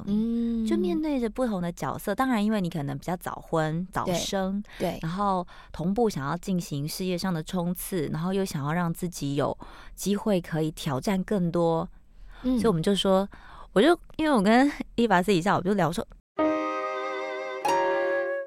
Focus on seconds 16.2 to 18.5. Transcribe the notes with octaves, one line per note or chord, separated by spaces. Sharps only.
D#4 G4 C5 D#6
F4 G4 C#5 G#5 A#5